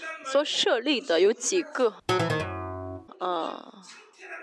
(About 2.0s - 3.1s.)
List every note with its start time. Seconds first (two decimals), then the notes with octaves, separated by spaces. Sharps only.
2.09 F#3
2.19 E3
2.30 D#3
2.40 F#2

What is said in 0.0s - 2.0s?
所设立的有几个？